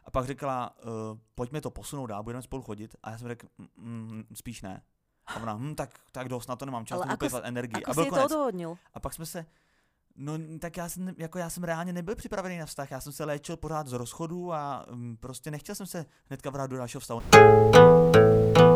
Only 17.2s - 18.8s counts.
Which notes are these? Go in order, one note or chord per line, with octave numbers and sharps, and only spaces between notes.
A2 G#4
E3 B3
A2
E3 B3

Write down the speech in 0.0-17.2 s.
A pak řekla, uh, pojďme to posunout dál, budeme spolu chodit. A já jsem řekl, mm, mm, spíš ne. A ona, hm, tak, tak dost, na to nemám čas, Ale ako, energii. Ako a byl si konec. to odhodnil? A pak jsme se, No tak já jsem, jako já jsem reálně nebyl připravený na vztah, já jsem se léčil pořád z rozchodu a um, prostě nechtěl jsem se hnedka vrátit do dalšího vztahu,